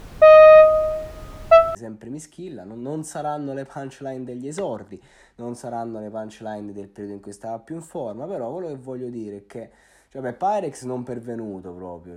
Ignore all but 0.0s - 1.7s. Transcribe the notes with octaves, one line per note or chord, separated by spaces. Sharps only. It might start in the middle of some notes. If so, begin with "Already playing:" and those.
D#5
E5